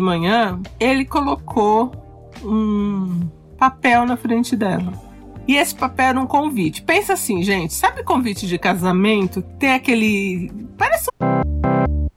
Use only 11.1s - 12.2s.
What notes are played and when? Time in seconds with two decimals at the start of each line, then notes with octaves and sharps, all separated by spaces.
11.21 C3 E3 G3 C4
11.43 D2
11.64 C3 E3 G3 C4
11.86 D2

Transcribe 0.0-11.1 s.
manhã, ele colocou um papel na frente dela. E esse papel era um convite. Pensa assim, gente, sabe convite de casamento? Tem aquele. Parece